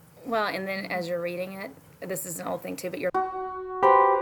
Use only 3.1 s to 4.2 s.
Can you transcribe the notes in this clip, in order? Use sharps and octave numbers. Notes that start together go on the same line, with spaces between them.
F#4
G4 B4 C5 A#5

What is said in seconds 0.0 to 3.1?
Well, and then as you're reading it, this is an old thing too, but you're